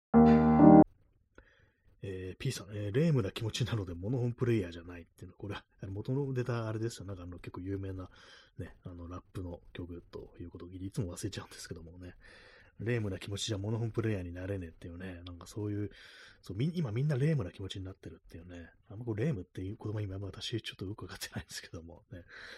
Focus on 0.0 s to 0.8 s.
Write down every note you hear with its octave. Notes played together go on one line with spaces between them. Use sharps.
D#2
D#3 G3 D4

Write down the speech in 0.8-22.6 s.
えー、P さん、えー、レームな気持ちなのでモノホンプレイヤーじゃないっていうの。は、これは元の出たあれですよ。なんかあの結構有名なね、あのラップの曲ということをいつも忘れちゃうんですけどもね。レームな気持ちじゃモノホンプレイヤーになれねえっていうね、なんかそういう、そう今みんなレームな気持ちになってるっていうね、あんまこれレームっていう言葉今私ちょっとよくわかってないんですけどもね、